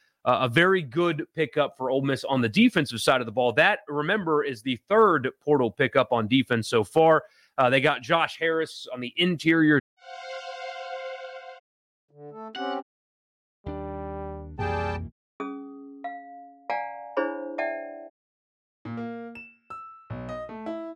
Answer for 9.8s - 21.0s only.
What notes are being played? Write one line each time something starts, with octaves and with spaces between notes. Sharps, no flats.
C5 F5 F#5
D3
A3 A4
C4 C#4 G4 F#5
D#2 G3 D4
B1 F2 E3 G3 A#3 G#4 G5 A5
C#4 G#4 D#6
F5
D5 F5 F#5 G#5 A#5
D4 E4 G#4 C5 C#5 B5
D5 E5 F#5 G5 A5
A#2
A#3
E7
E6
B1
D#5
A3
E4